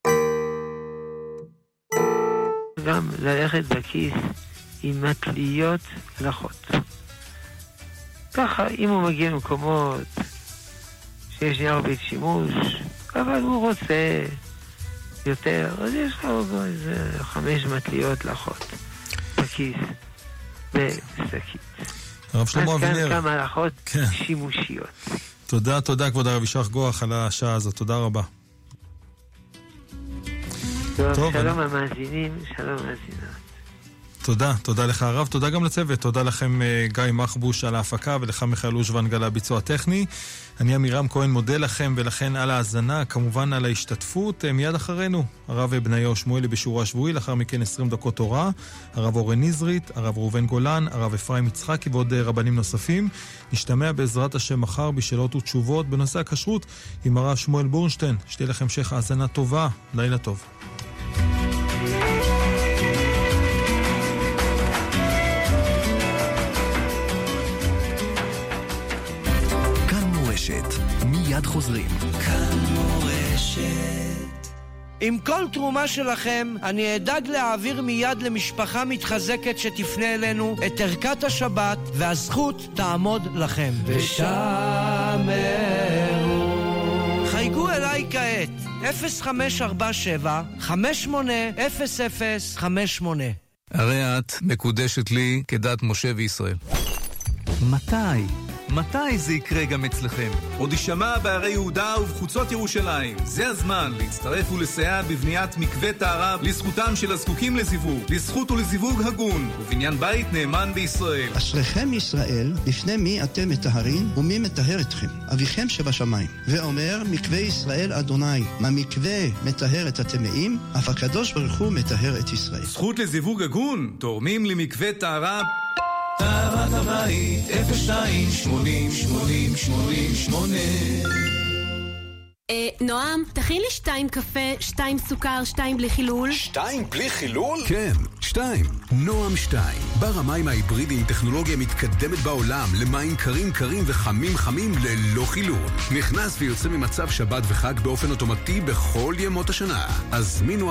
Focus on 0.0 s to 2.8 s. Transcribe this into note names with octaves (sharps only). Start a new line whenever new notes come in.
D#2 G5 B5
A#1 A4 B5